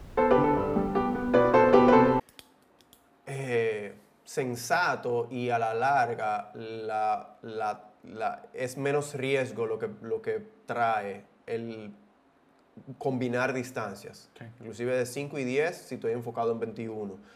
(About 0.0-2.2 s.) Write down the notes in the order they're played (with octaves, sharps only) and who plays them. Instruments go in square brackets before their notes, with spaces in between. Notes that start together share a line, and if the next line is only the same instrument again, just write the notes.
[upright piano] B3 A4 C5
G4 B4
D3
A4
G2
G3
B3 G4
B3
B2 B4 D5
B2 A4 C5
B3 G4 B4
B4
C3 A4 C5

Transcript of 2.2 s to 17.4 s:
eh, sensato y a la larga la, la es menos riesgo lo que, lo que trae el combinar distancias. Inclusive de 5 y 10 si estoy enfocado en 21.